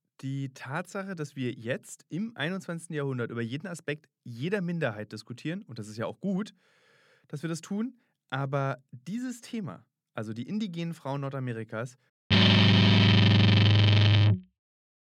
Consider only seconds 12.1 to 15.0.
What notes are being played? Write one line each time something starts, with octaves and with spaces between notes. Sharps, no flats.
G#2 F#3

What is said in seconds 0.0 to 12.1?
Die Tatsache, dass wir jetzt im 21. Jahrhundert über jeden Aspekt jeder Minderheit diskutieren, und das ist ja auch gut, dass wir das tun, aber dieses Thema, also die indigenen Frauen Nordamerikas,